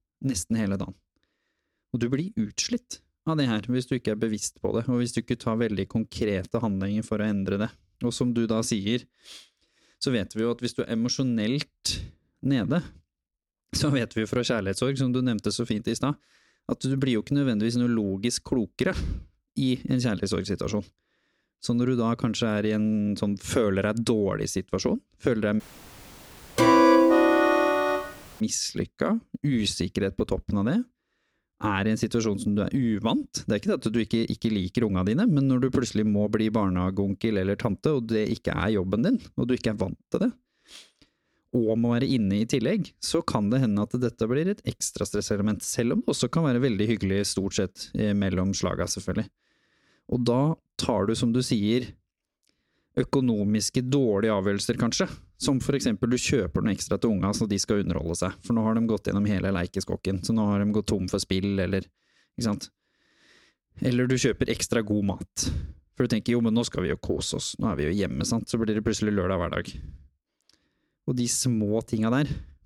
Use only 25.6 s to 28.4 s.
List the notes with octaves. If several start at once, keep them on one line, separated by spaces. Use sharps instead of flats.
C4 E4 B4 C#5 D6
D4 F#4 D#5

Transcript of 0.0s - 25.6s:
nesten hele dagen. Og du blir utslitt av det her hvis du ikke er bevisst på det, og hvis du ikke tar veldig konkrete handlinger for å endre det. Og som du da sier, så vet vi jo at hvis du er emosjonelt nede, så vet vi fra kjærlighetssorg, som du nevnte så fint i stad, at du blir jo ikke nødvendigvis noe logisk klokere i en kjærlighetssorgsituasjon. Så når du da kanskje er i en sånn føler deg dårlig situasjon, føler deg